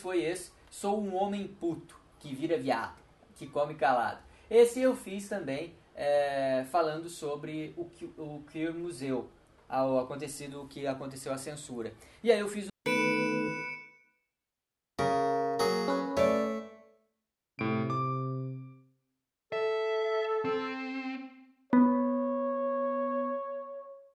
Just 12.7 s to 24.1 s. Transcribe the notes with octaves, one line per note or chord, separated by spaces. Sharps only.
D#3 A3 B3 B4 C#7 D7 E7
C#3 A#4
F#3 A#3 G#4
C#4 B4
A3 C#5 D5
A2 C3 D7
D6
A4 E5
C4
B3 C#5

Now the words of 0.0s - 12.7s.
foi esse: Sou um homem puto que vira viado, que come calado. Esse eu fiz também é, falando sobre o que o Queer Museu, ao acontecido o que aconteceu a censura. E aí eu fiz